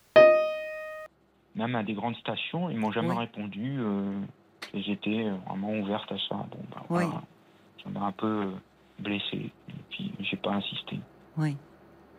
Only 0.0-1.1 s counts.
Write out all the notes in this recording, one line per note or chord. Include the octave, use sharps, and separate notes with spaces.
D#5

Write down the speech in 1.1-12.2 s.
même à des grandes stations, ils m'ont jamais répondu et j'étais vraiment ouverte à ça. Bon, ben, oui. ça m'a un peu blessé. Et puis, j'ai pas insisté. Oui.